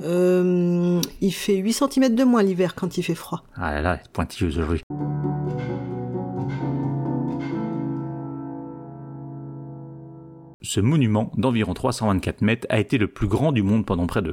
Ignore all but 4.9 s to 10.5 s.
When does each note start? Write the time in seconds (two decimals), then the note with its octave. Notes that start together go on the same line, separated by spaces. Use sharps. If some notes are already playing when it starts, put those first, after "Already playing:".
Already playing: D2 D3 F#3
5.00 D2
5.24 D3 F#3
5.46 B2
5.68 F#3 C#4
5.91 B2
6.14 F#3 C#4
6.37 C#2
6.60 C#3 E3 B3 D4
6.83 C#2
7.05 C#3 E3 B3 D4
7.28 C#3
7.51 E3 A3
7.74 C#3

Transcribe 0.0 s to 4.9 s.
Euh, il fait 8 cm de moins l'hiver quand il fait froid. Ah là là, pointilleuse aujourd'hui.